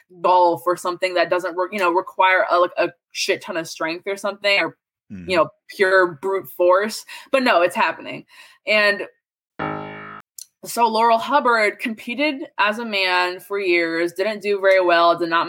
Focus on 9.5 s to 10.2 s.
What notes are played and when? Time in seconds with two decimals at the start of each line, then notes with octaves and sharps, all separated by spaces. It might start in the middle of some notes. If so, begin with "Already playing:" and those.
9.59 G#1